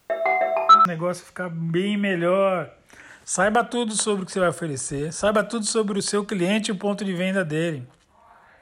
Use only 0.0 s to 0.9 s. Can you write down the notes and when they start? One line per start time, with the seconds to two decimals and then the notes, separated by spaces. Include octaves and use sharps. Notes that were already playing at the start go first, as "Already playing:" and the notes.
0.10 E5
0.26 F#5
0.41 E5
0.57 A5
0.69 E6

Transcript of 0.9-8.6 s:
negócio a ficar bem melhor. Saiba tudo sobre o que você vai oferecer, saiba tudo sobre o seu cliente e o ponto de venda dele.